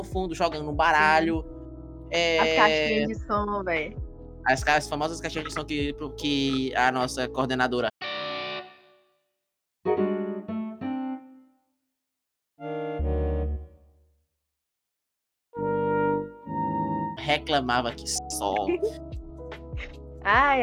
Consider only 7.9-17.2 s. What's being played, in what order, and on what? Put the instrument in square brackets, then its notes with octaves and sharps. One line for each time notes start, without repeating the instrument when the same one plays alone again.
[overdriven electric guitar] F#4 D5
[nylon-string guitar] F#4 G#4 A#4 D#5 F#5
G3 G#3 D4 F#4
A3
C4 D4
[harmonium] D#3 D4 F5
[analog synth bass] D2 [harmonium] D3 D#3 F#3
[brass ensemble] G1 D4 A#4
D#2 G#2 E3 C#4 A#5